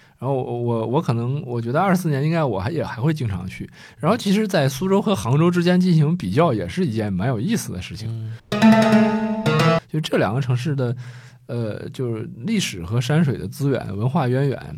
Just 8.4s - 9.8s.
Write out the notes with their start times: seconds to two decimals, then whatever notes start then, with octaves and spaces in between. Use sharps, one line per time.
8.52 G#3
8.62 A3
8.72 A3
8.82 G#3
8.92 G#3
9.46 D#3
9.59 E3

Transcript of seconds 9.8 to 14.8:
就这两个城市的，呃，就是历史和山水的资源、文化渊源，